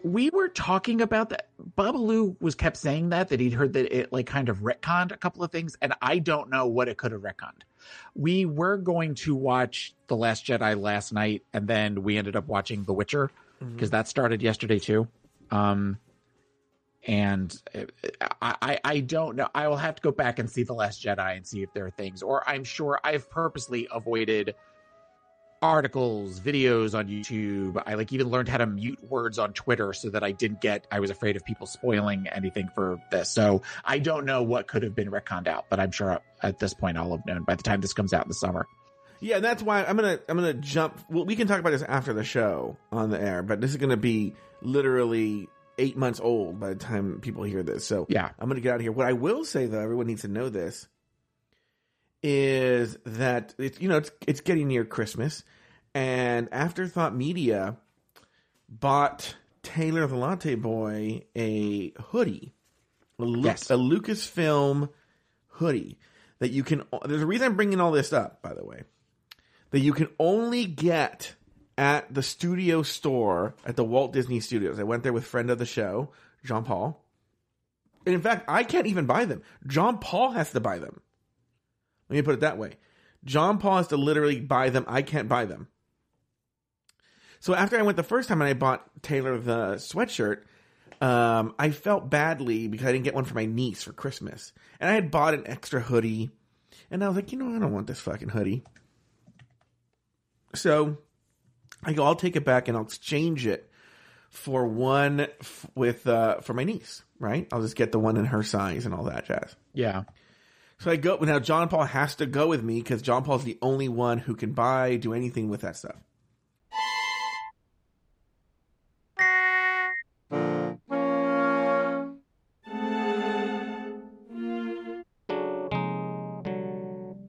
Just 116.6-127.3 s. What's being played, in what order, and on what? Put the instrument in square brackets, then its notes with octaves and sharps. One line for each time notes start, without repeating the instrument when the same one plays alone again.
[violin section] A5 B5 C6
[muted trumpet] F#4 [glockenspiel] A#6 C7
[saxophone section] A#2 D3 F3
F3 A#3 C#4
[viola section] G#3 A3 C4 G#4 F#5 A5
A#3 F4
[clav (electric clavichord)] C#3 F#3 D4 [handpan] G#4 A4 C#5
[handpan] C3 F3 A#3 [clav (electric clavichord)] G#3 D#4
[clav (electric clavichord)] D3 F#3 [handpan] G3